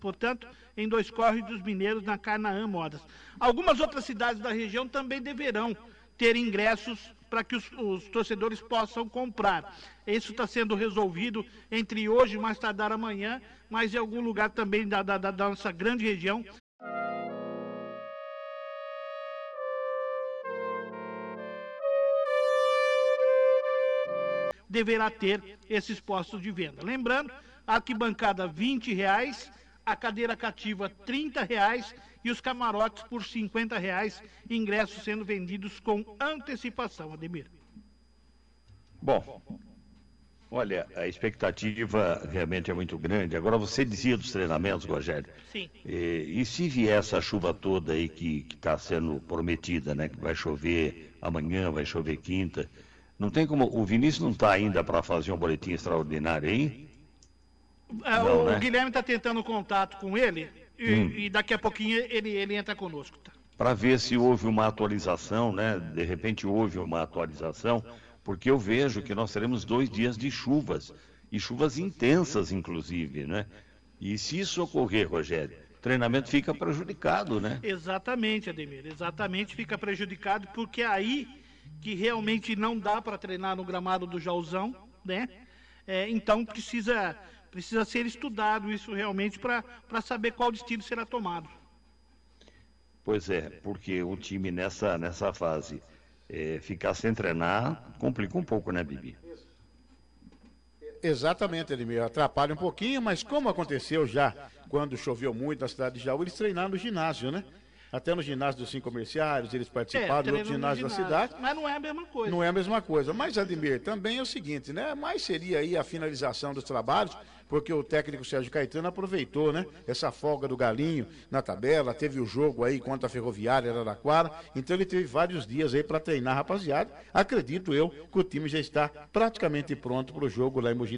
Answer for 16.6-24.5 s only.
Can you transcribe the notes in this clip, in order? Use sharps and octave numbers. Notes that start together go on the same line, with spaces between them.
A#2 F3 G#3 B3 D#5 F5
C#5 D#5
C5 D5
A2 F#3 A3 A#4 C5
A#4 C5
C5 D5
C#5 D#5
C5 D5
C5 D5
C5 D5
E2 C#3 F#3 C5 D5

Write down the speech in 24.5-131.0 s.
deverá ter esses postos de venda. Lembrando, arquibancada R$ reais a cadeira cativa R$ reais e os camarotes por R$ reais, ingressos sendo vendidos com antecipação, Ademir. Bom, Olha, a expectativa realmente é muito grande. Agora, você dizia dos treinamentos, Rogério. Sim. E, e se vier essa chuva toda aí que está sendo prometida, né? Que vai chover amanhã, vai chover quinta. Não tem como. O Vinícius não está ainda para fazer um boletim extraordinário aí? É, Não, o né? Guilherme está tentando contato com ele e, Hum. e daqui a pouquinho ele, ele entra conosco. Tá? Para ver se houve uma atualização, né? De repente houve uma atualização, porque eu vejo que nós teremos dois dias de chuvas, e chuvas intensas, inclusive, né? E se isso ocorrer, Rogério, o treinamento fica prejudicado, né? Exatamente, Ademir. Exatamente, fica prejudicado porque é aí que realmente não dá para treinar no gramado do Jauzão, né? É, então precisa precisa ser estudado isso realmente para saber qual destino será tomado. Pois é, porque o time nessa, nessa fase eh, ficar sem treinar complica um pouco, né, Bibi? Exatamente, Edmir. Atrapalha um pouquinho, mas como aconteceu já quando choveu muito na cidade de Jaú, eles treinaram no ginásio, né? Até no ginásio dos cinco comerciários, eles participaram outros É, ginásios da cidade. Mas não é a mesma coisa. Não é a mesma coisa. Mas, Admir, também é o seguinte, né? Mais seria aí a finalização dos trabalhos, porque o técnico Sérgio Caetano aproveitou, né? Essa folga do Galinho na tabela, teve o jogo aí contra a Ferroviária Araraquara, então ele teve vários dias aí para treinar, rapaziada. Acredito eu que o time já está praticamente pronto para o jogo lá em Mogi